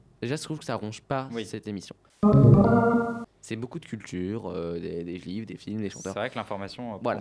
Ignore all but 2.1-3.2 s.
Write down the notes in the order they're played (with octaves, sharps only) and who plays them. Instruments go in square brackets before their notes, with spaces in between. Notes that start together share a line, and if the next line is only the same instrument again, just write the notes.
[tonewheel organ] G#3
C#3
A#2
G3
A#3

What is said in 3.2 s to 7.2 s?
C'est beaucoup de culture, euh, des, des livres, des films, des C'est chanteurs. vrai que l'information euh, Voilà.